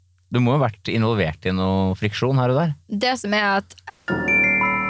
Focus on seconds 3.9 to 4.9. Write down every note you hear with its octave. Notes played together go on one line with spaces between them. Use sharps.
D#1 B1 F6 A6
D7
C7
B5 E6 C7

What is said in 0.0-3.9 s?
Du må ha vært involvert i noe friksjon her og der. Det som er at